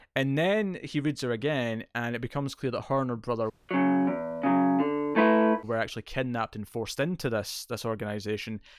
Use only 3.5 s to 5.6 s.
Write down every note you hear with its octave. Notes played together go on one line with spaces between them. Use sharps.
C#3 F#3
E2
C#3 F#3
D3
A3 E4 B4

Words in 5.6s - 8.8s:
were actually kidnapped and forced into this this organization.